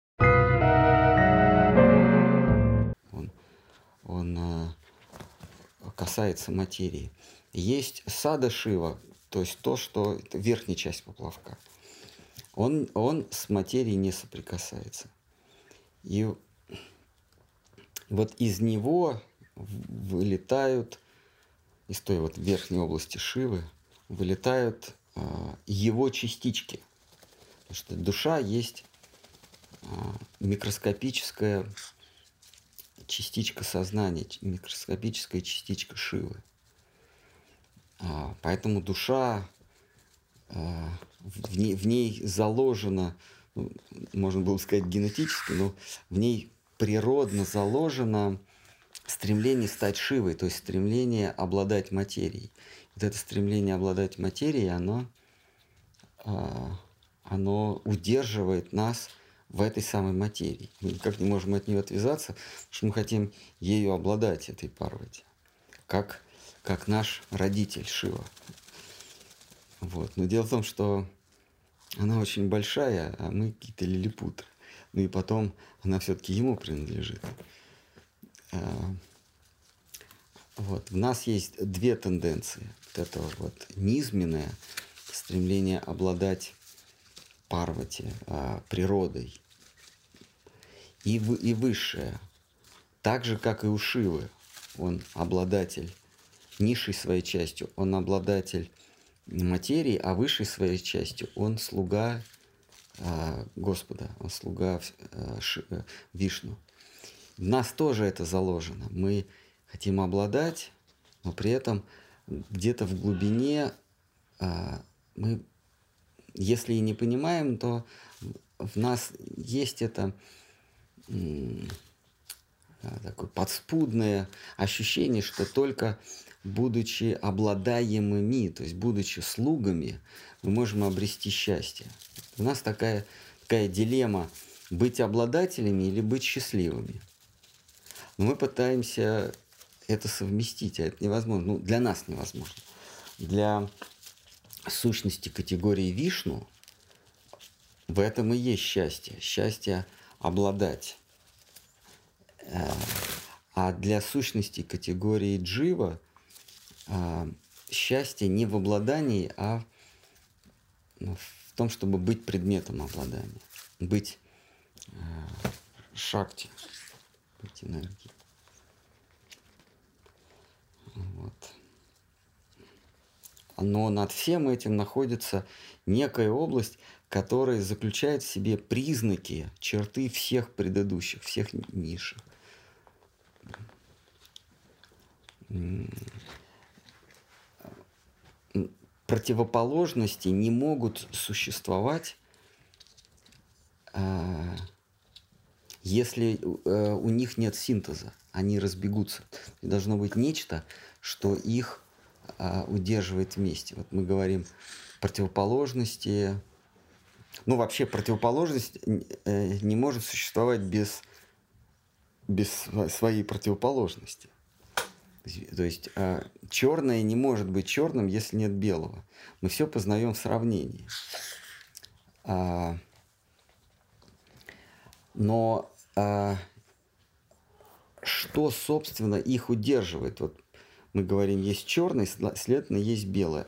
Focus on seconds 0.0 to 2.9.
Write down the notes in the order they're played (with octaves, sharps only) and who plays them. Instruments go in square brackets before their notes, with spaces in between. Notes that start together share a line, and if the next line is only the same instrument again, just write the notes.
[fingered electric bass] C2 G2 B2 [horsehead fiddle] F4 B4 [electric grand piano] D#6 C7
[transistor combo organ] D#4 E5 F#5 [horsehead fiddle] A#4
[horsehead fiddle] F#3 G#3 [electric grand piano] A#6
[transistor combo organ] C3 [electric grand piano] A#3 C5 D5
[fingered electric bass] C2 A2 E3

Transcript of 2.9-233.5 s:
он, он э, касается материи. Есть сада Шива, то есть то, что верхняя часть поплавка. Он, он с материей не соприкасается. И вот из него вылетают, из той вот верхней области Шивы, вылетают его частички. Потому что душа есть а, микроскопическая частичка сознания, микроскопическая частичка Шивы. А, поэтому душа, в ней, в ней заложено, ну, можно было сказать генетически, но в ней природно заложено стремление стать Шивой, то есть стремление обладать материей вот это стремление обладать материей, оно, а, оно удерживает нас в этой самой материи. Мы никак не можем от нее отвязаться, потому что мы хотим ею обладать, этой Парвати, как, как наш родитель Шива. Вот. Но дело в том, что она очень большая, а мы какие-то лилипуты. Ну и потом она все-таки ему принадлежит. А, вот. В нас есть две тенденции это вот низменное стремление обладать парвати, а, природой, и, в, и высшее, так же, как и у Шивы, он обладатель низшей своей частью, он обладатель материи, а высшей своей частью он слуга а, Господа, он слуга а, а, Вишну. В нас тоже это заложено. Мы хотим обладать, но при этом где-то в глубине а, мы, если и не понимаем, то в нас есть это а, такое подспудное ощущение, что только будучи обладаемыми, то есть будучи слугами, мы можем обрести счастье. У нас такая, такая дилемма быть обладателями или быть счастливыми. Но мы пытаемся это совместить, а это невозможно. Ну, для нас невозможно. Для сущности категории Вишну в этом и есть счастье. Счастье обладать. А для сущности категории Джива э, счастье не в обладании, а в том, чтобы быть предметом обладания, быть э, шакти, быть энергией. Вот. Но над всем этим находится некая область, которая заключает в себе признаки, черты всех предыдущих, всех низших. Противоположности не могут существовать, а, если э, у них нет синтеза, они разбегутся. Должно быть нечто, что их э, удерживает вместе. Вот мы говорим противоположности. Ну, вообще противоположность э, не может существовать без, без своей противоположности. То есть э, черное не может быть черным, если нет белого. Мы все познаем в сравнении. А, но а, что, собственно, их удерживает? Вот мы говорим, есть черный, следовательно, есть белое.